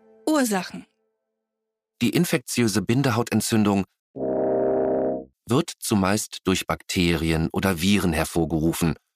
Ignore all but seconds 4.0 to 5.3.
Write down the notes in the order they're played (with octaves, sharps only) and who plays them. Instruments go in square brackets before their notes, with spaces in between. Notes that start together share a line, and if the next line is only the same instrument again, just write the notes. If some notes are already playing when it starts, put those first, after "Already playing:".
[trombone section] C2 C3 G3 A#3 D#4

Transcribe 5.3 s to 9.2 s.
wird zumeist durch Bakterien oder Viren hervorgerufen,